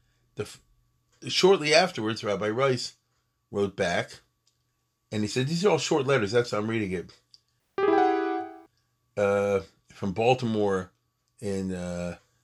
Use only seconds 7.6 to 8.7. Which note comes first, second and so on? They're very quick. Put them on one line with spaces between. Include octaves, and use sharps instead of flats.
G4 G#4 E4 G5 F#5